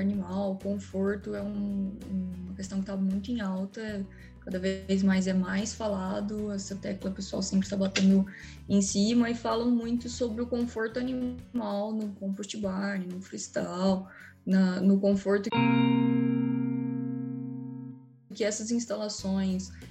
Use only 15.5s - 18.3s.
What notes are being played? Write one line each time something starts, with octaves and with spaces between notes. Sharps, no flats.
C3 A#3 A#4